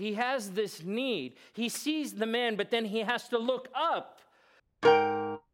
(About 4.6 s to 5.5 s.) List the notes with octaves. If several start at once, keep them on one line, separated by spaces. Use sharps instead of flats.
G#2 A#4 G5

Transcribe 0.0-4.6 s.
He has this need. He sees the man, but then he has to look up